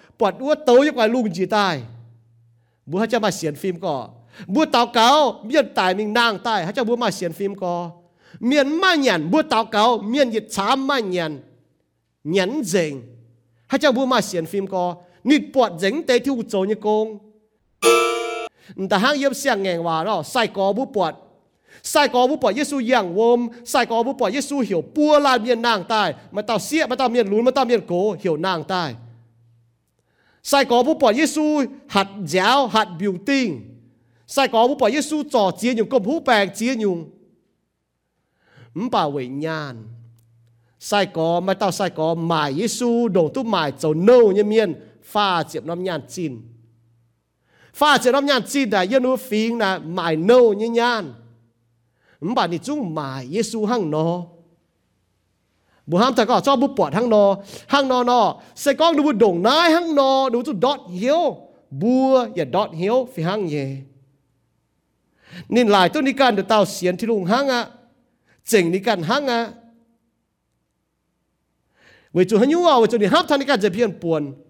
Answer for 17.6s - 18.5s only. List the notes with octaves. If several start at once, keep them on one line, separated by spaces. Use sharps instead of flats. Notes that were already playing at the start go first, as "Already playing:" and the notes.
E4 F4 A4 A#4 G#5 D6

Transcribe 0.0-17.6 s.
bọt ua tấu giúp ngoài lùng chỉ tai. Bùa hãy cho mà xiển phim có. Bùa tàu cáo miền tài mình nàng tài hãy cho bùa mà xiển phim có. Miền ma nhàn, bùa tàu cáo miền dịch xám ma nhàn. Nhẫn dình hay chẳng bu mà xiên phim co nịt bọt dính tế thiêu chỗ như công